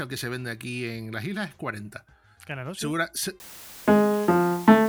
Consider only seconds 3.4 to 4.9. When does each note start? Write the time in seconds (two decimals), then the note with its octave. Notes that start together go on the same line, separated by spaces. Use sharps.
3.88 G#3
4.28 F3
4.68 A3